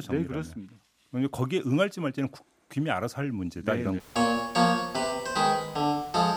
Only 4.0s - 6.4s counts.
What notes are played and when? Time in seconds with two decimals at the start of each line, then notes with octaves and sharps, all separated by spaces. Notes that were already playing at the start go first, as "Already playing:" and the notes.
4.16 A#2 C#5
4.55 F3 A#3 C#5
4.95 C3 B4
5.26 C5
5.36 D#3 G#3 B4
5.76 D3
6.14 F3 G#3 A4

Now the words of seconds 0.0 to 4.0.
정리라면. 네, 그렇습니다. 거기에 응할지 말지는 국힘이 알아서 할 문제다 네, 이런 네.